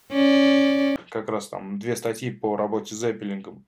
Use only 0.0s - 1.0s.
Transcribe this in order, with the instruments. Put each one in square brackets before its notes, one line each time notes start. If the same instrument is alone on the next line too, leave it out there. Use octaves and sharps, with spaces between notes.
[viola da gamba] C#4 D5